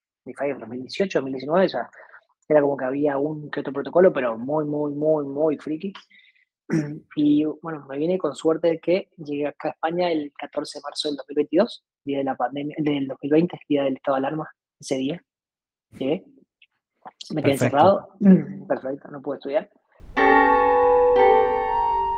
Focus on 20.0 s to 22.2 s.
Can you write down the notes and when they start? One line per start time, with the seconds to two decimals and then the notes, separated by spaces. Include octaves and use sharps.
20.17 C#4 G4 A4 B4 G#5 A5 C#6 A#6
21.16 G4 A4 A#5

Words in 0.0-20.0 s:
DeFi en 2018, 2019, o sea, era como que había un que otro protocolo, pero muy, muy, muy, muy friki. Y bueno, me viene con suerte de que llegué acá a España el 14 de marzo del 2022, día de la pandemia, del 2020, día del estado de alarma, ese día. Llegué, me quedé encerrado, perfecto, no pude estudiar.